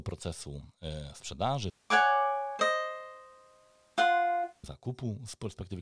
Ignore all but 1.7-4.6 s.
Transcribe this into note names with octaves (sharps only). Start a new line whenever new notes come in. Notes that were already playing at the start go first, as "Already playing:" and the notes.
C#5 F#5 G#5 D6
C5 D#5
F4 F#5 C6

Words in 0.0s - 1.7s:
procesu sprzedaży,